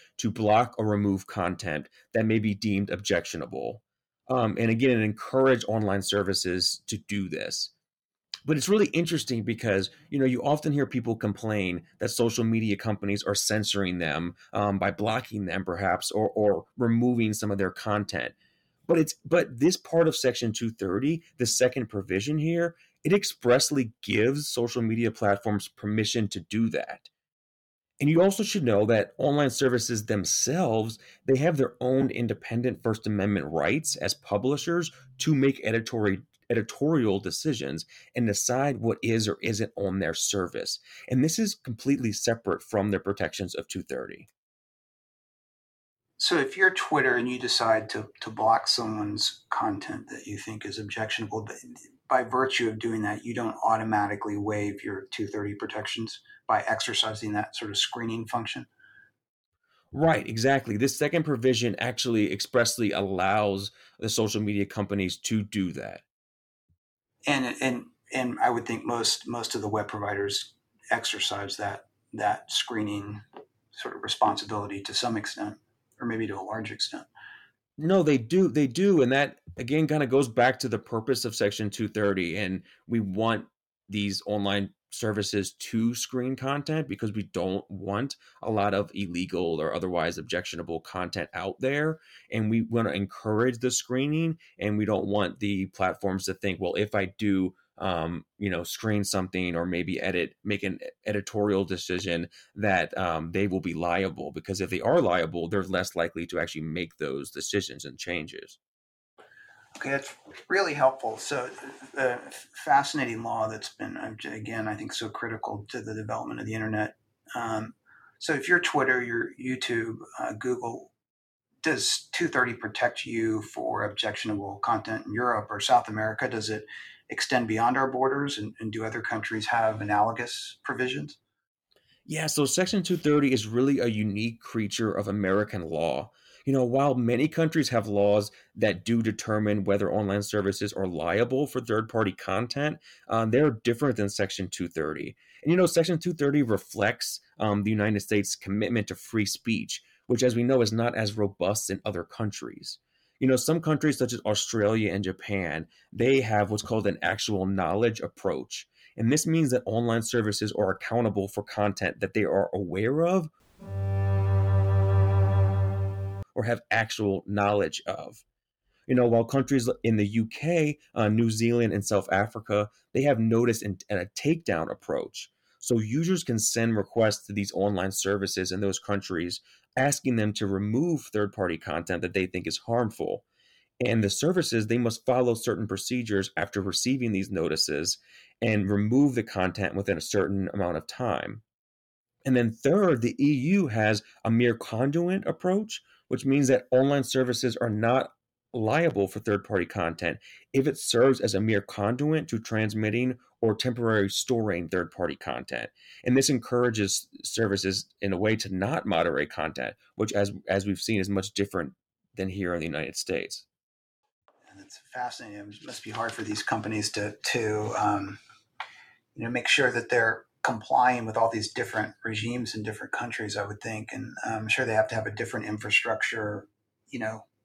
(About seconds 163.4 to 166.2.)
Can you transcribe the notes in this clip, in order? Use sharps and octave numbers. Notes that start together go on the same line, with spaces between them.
G2 G3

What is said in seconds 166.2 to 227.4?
or have actual knowledge of. You know, while countries in the UK, uh, New Zealand, and South Africa, they have notice and, and a takedown approach. So users can send requests to these online services in those countries, asking them to remove third-party content that they think is harmful. And the services, they must follow certain procedures after receiving these notices and remove the content within a certain amount of time. And then, third, the EU has a mere conduit approach, which means that online services are not liable for third party content if it serves as a mere conduit to transmitting or temporarily storing third party content. And this encourages services in a way to not moderate content, which, as, as we've seen, is much different than here in the United States. And it's fascinating. It must be hard for these companies to, to um, you know, make sure that they're complying with all these different regimes in different countries, I would think. And I'm sure they have to have a different infrastructure, you know,